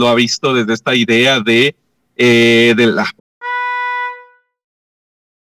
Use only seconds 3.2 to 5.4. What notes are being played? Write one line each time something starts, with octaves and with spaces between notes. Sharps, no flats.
B4